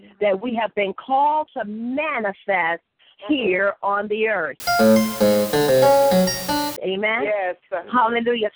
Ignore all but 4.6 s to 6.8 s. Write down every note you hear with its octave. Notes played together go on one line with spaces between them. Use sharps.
F5
A2
C6
G#2
D3
C3
C#4
F#3
A#5
D4